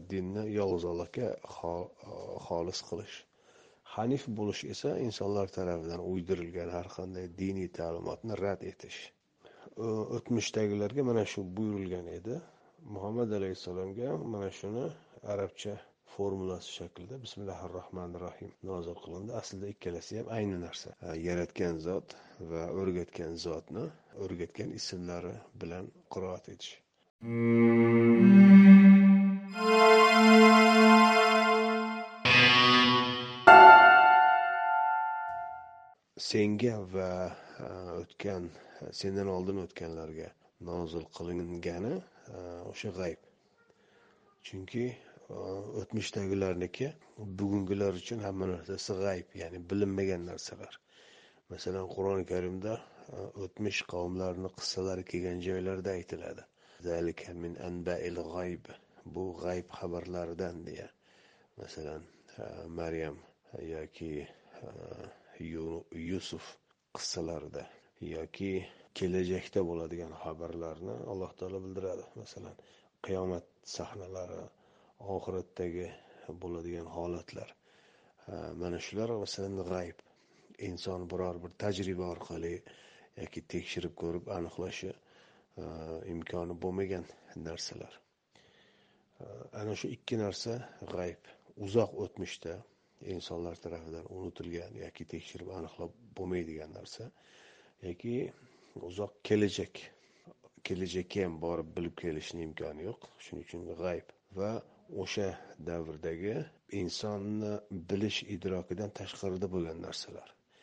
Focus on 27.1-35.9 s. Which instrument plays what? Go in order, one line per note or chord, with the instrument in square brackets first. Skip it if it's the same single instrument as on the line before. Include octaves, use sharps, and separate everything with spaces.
[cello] A#2
G3
[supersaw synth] A3 F5 C6 D#7
[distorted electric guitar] B2
[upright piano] F5 F#5 A5 F6